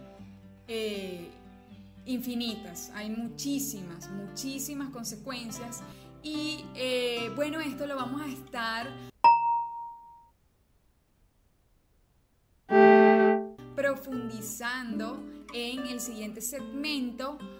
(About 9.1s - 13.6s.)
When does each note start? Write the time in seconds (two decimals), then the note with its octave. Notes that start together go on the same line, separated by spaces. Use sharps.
9.24 A#5
12.71 A3 G4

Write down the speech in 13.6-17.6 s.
profundizando en el siguiente segmento